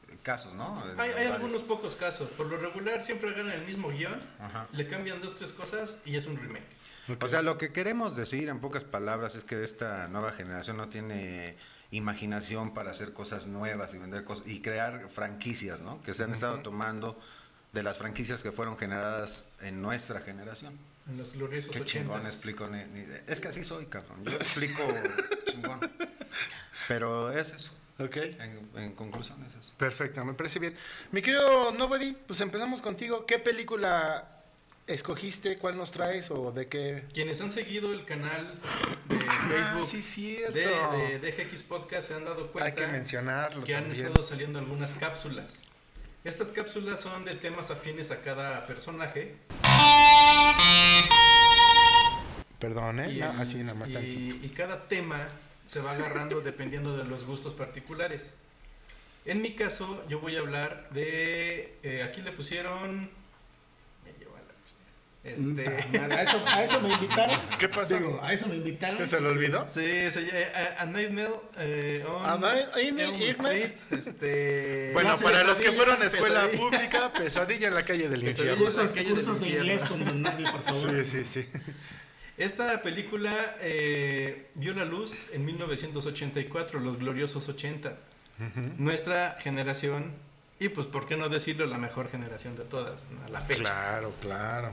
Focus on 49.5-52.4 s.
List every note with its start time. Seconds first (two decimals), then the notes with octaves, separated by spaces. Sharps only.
49.64 C2
49.79 D4
50.59 F3
51.11 A#4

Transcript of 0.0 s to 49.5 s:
casos, ¿no? Hay, hay algunos pocos casos. Por lo regular siempre agarran el mismo guion, Ajá. le cambian dos, tres cosas y es un remake. O sea, lo que queremos decir en pocas palabras es que esta nueva generación no tiene imaginación para hacer cosas nuevas y vender cosas y crear franquicias, ¿no? Que se han estado tomando de las franquicias que fueron generadas en nuestra generación. En los gloriosos Qué chingón 80s. explico. ni- ni- es que así soy, cabrón. Yo explico chingón. Pero es eso. Ok. En, en conclusión es eso. Perfecto, me parece bien. Mi querido Nobody, pues empezamos contigo. ¿Qué película escogiste? ¿Cuál nos traes? ¿O de qué? Quienes han seguido el canal de Facebook Ah, sí, cierto. de, de DGX Podcast se han dado cuenta Hay que mencionarlo que han también. estado saliendo algunas cápsulas. Estas cápsulas son de temas afines a cada personaje.